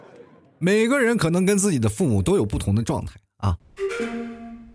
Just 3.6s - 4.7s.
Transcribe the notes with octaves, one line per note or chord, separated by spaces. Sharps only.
G4
A#4
A#3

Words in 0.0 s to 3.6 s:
每个人可能跟自己的父母都有不同的状态。